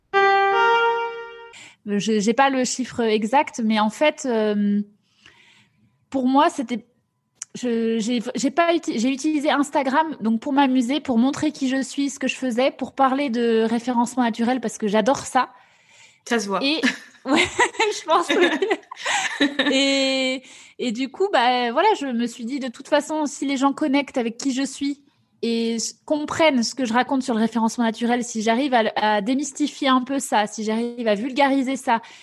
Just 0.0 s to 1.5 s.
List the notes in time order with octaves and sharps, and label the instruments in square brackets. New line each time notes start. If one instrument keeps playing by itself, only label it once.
[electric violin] G4
A#4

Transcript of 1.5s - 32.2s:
Je n'ai pas le chiffre exact, mais en fait, euh, pour moi, c'était j'ai pas j'ai utilisé Instagram donc pour m'amuser, pour montrer qui je suis, ce que je faisais, pour parler de référencement naturel parce que j'adore ça. Ça se voit. Et ouais, je pense. et et du coup, bah voilà, je me suis dit de toute façon, si les gens connectent avec qui je suis et comprennent ce que je raconte sur le référencement naturel, si j'arrive à, démystifier un peu ça, si j'arrive à vulgariser ça